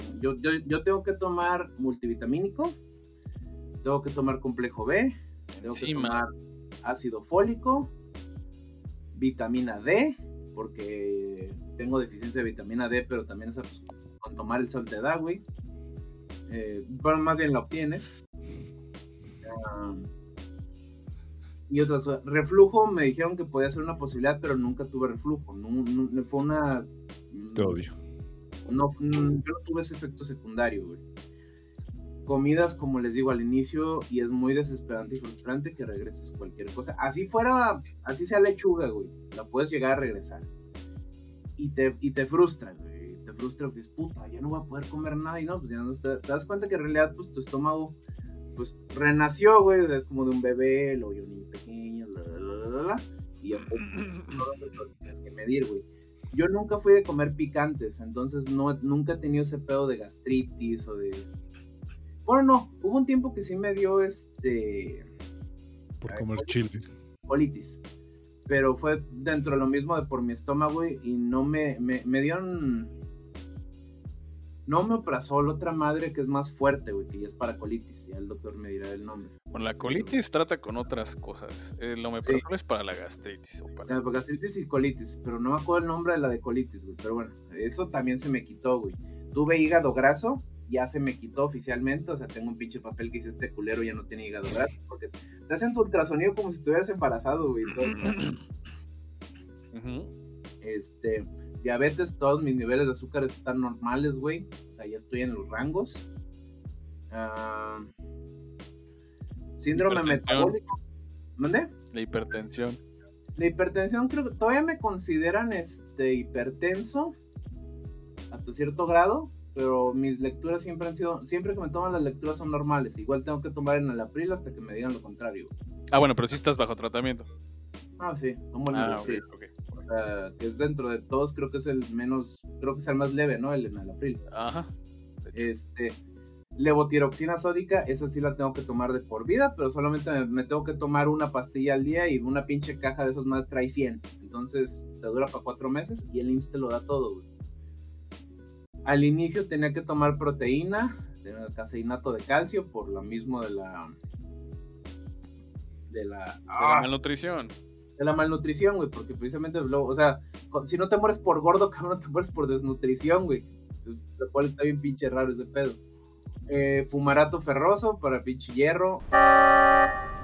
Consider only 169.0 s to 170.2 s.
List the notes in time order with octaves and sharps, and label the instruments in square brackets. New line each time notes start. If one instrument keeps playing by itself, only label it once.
[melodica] C#4 G4 D5 D#5